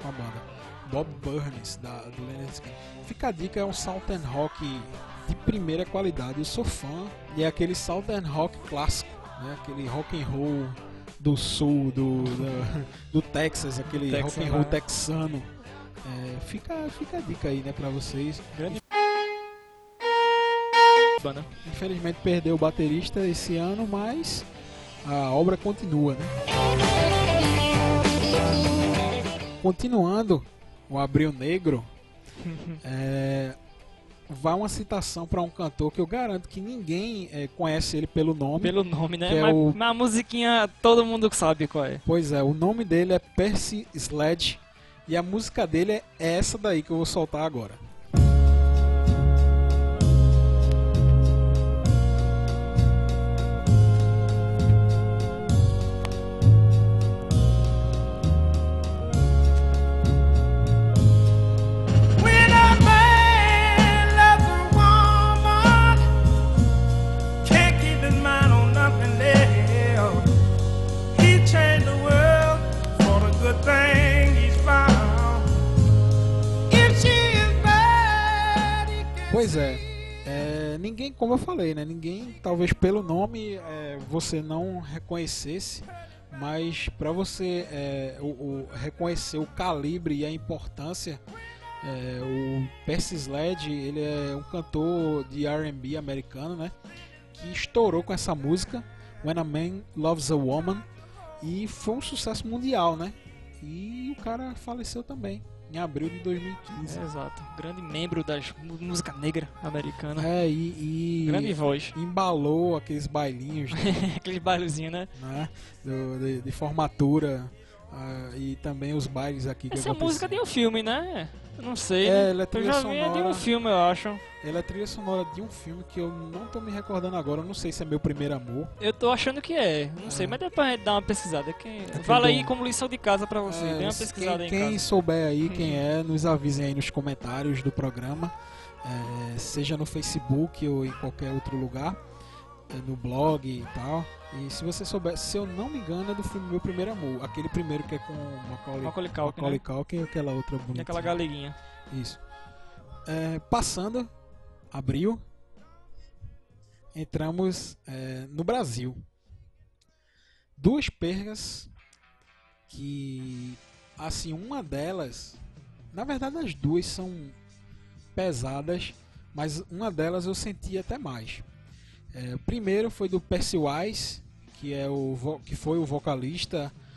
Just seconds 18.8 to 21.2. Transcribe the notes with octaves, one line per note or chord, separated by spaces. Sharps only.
G#4
A#4
A#4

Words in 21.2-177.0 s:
banda. Infelizmente perdeu o baterista esse ano, mas a obra continua, né? Continuando o Abril Negro, é, vai uma citação para um cantor que eu garanto que ninguém é, conhece ele pelo nome. Pelo nome, né? É mas, o- mas a musiquinha todo mundo sabe qual é. Pois é, o nome dele é Percy Sledge e a música dele é essa daí que eu vou soltar agora. Pois é. É, ninguém, como eu falei, né? Ninguém, talvez pelo nome, é, você não reconhecesse, mas para você é, o, o- reconhecer o calibre e a importância, é, o Percy Sledge, ele é um cantor de R&B americano, né? Que estourou com essa música, When a Man Loves a Woman, e foi um sucesso mundial, né? E o cara faleceu também em abril de 2015. É, exato. Grande membro da música negra americana. É, e, e Grande voz. embalou aqueles bailinhos né, Aqueles bailezinhos, né? do- de, de formatura ah, e também os bailes aqui que Essa música de um filme, né? Eu não sei. É, ela é eu trilha já vi é de sonora. um filme, eu acho. Ela é trilha sonora de um filme que eu não tô me recordando agora, eu não sei se é meu primeiro amor. Eu tô achando que é. Não sei, Ah. mas depois a gente dá uma pesquisada. Quem... que Fala aí como lição de casa pra você. É, Dê uma pesquisada quem, aí em quem casa. souber aí quem é, nos avisem aí nos comentários do programa, é, seja no Facebook ou em qualquer outro lugar, é, no blog e tal. E se você souber, se eu não me engano, é do filme Meu Primeiro Amor, aquele primeiro que é com Macaulay, Macaulay Culkin, Macaulay né? Culkin e aquela outra E bonita. aquela galeguinha. Isso. É, passando, abril, entramos é, no Brasil. Duas perdas que, assim, uma delas, na verdade as duas são pesadas, mas uma delas eu senti até mais. É, o primeiro foi do Percy Wise, que, é o, que foi o vocalista